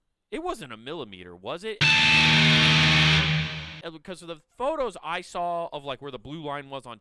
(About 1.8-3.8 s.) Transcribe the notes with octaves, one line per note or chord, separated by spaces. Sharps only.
D#2 A5